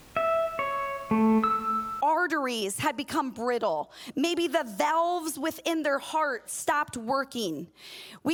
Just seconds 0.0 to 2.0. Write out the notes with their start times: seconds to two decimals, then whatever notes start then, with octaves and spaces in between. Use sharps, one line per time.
0.17 E5
0.59 C#5
1.11 A3
1.44 E6